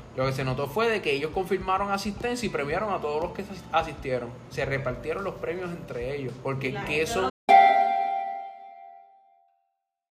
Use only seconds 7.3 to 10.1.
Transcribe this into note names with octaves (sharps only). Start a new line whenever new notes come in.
E5 F5 G5